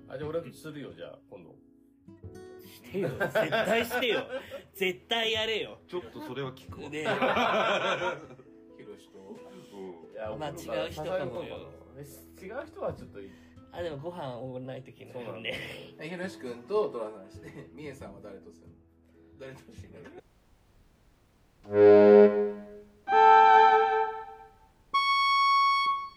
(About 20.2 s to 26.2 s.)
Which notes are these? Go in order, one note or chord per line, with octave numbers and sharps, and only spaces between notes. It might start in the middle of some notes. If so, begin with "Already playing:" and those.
G#2
A4 G5
C#6